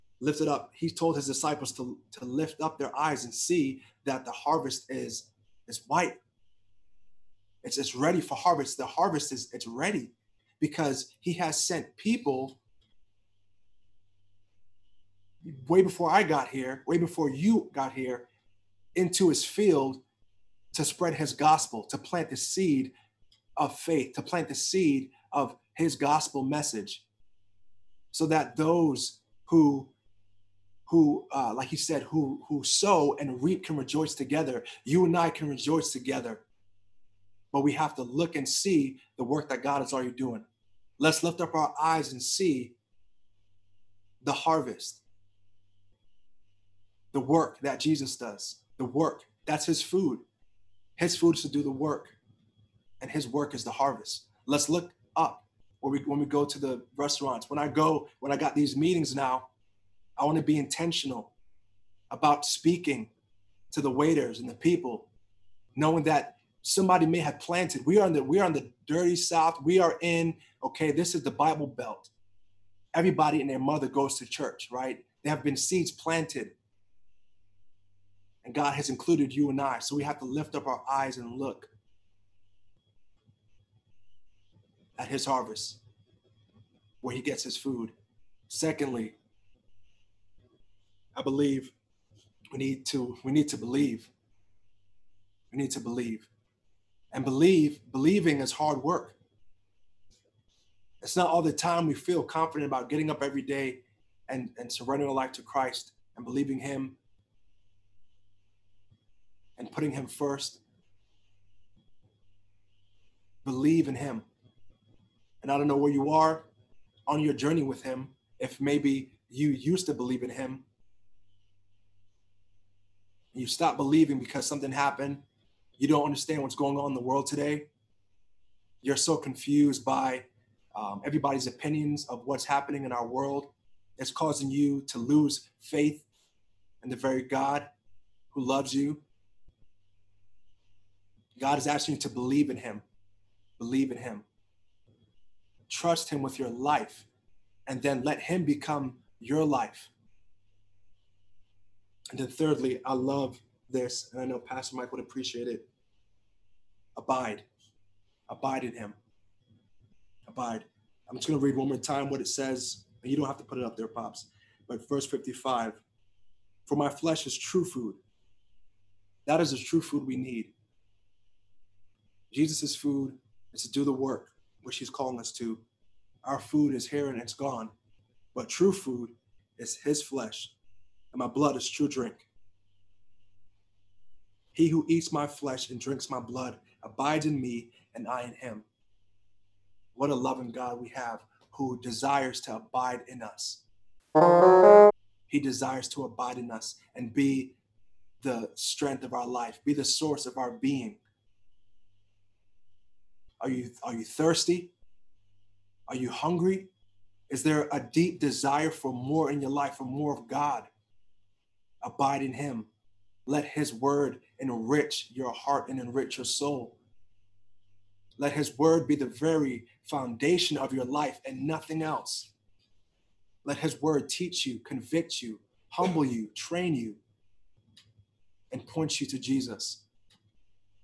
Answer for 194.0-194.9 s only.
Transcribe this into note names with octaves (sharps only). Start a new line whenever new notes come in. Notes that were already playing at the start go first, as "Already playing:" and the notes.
D#3
F3
F#3
G#3